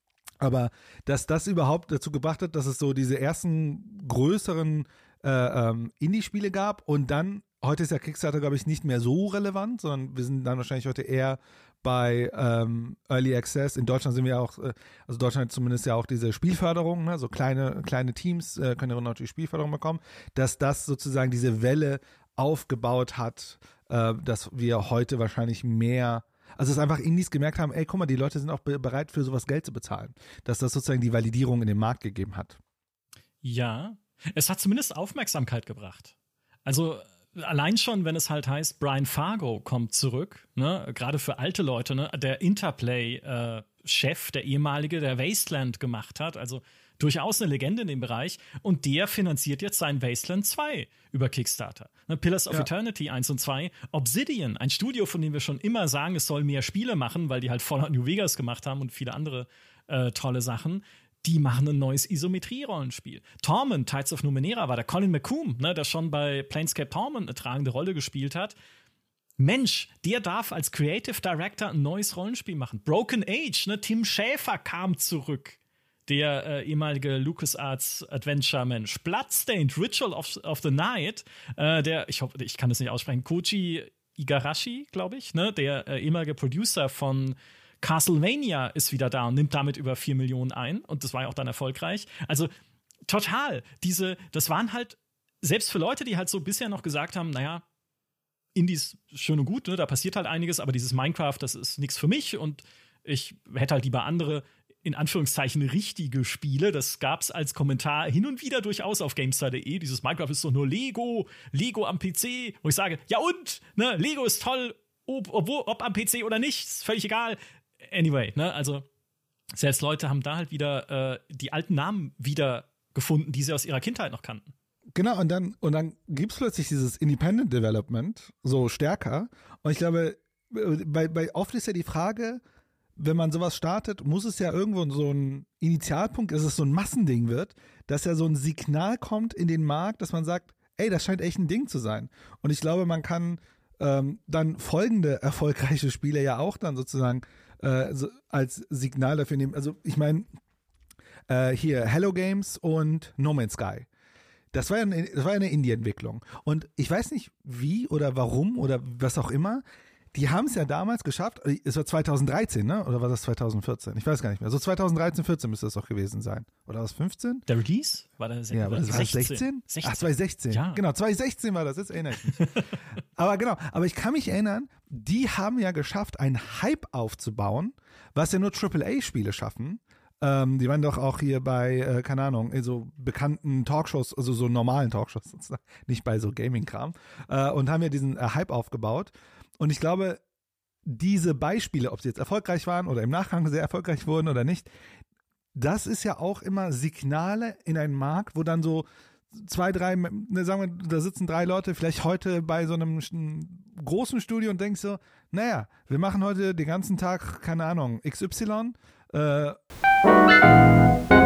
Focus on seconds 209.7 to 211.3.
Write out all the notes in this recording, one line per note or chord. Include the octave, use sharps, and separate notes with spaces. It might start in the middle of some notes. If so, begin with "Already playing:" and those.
G5
G3 A3 D#4 F#4 B4
E6 F#6 A6 C7
A#1 E3 G#3 B3 F5 F#5
C2 F2 C3 F3 G#3 F#5